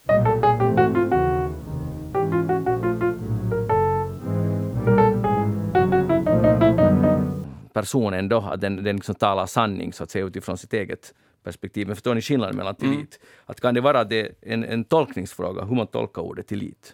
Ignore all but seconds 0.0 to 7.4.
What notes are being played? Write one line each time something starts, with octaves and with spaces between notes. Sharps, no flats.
B1 A#2 G3 D#5
A4
G#4
G#2 E3 A3 C4 G4
F#4
F4
D#2 C#3 E3 F#4
F1 D#2 D#3
G#2 E3 G#3 C#4 G4
F4
F#4
A#1 A#2 F3 A3 F#4
F4
F4
A#1 A2 F#3
A#4
F#1 F#2 C#3 A4
G#2 E3 G#3 C4
B1 A#2 G3
A#4
A4
A1 G#2 E3 G#4
G1 F2 C#3 F#3 F#4
F#4
E4
C2 A#2 F3 A3 D#4
D#4
E4
F#2 D3 G3 B3 D#4
D#4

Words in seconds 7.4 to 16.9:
person ändå, att den, den liksom talar sanning så att säga utifrån sitt eget perspektiv. Men förstår ni skillnaden mellan mm. tillit? Mm. Att kan det vara det, en, en tolkningsfråga, hur man tolkar ordet tillit?